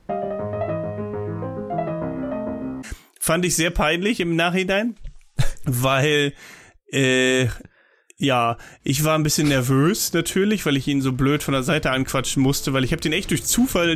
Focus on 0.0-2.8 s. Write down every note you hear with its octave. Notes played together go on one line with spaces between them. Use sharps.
G3 D#5 F5
G3 D5
D#5
G#2
G#2 D#5
E5
E3 D#5
G#2
G#3
G#2
E3
C4
G#3
E3 F5
E5
E3 D#5
C2
C3
D5
A3 D#5
C2
C3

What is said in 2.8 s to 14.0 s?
fand ich sehr peinlich im Nachhinein, weil äh, ja, ich war ein bisschen nervös natürlich, weil ich ihn so blöd von der Seite anquatschen musste, weil ich habe den echt durch Zufall